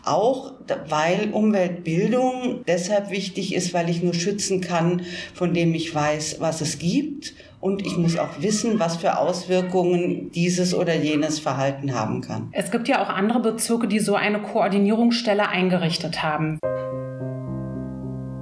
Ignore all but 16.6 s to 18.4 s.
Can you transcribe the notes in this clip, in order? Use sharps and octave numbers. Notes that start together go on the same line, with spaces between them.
C3 C5 D#5
C3
C3
C2
C3
C3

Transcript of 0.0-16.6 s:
Auch weil Umweltbildung deshalb wichtig ist, weil ich nur schützen kann, von dem ich weiß, was es gibt und ich muss auch wissen, was für Auswirkungen dieses oder jenes Verhalten haben kann. Es gibt ja auch andere Bezirke, die so eine Koordinierungsstelle eingerichtet haben.